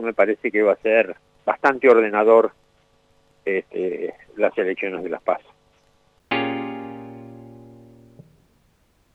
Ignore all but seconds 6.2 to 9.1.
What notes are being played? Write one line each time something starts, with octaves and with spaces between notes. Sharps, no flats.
A#2 C#4 F4 G4 G#4 C#5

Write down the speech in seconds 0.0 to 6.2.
me parece que va a ser bastante ordenador este, las elecciones de las paz.